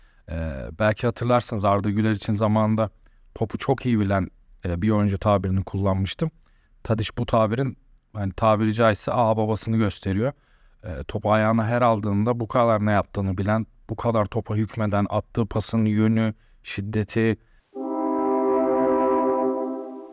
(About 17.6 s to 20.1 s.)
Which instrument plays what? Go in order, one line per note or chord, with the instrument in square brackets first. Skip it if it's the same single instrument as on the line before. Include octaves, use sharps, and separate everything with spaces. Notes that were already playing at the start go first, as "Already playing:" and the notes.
[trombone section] C4 D#4 E4 G4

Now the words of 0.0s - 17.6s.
E, belki hatırlarsınız Arda Güler için zamanında topu çok iyi bilen e, bir oyuncu tabirini kullanmıştım. Tadiç bu tabirin yani tabiri caizse a babasını gösteriyor. E, topu ayağına her aldığında bu kadar ne yaptığını bilen bu kadar topa hükmeden attığı pasın yönü, şiddeti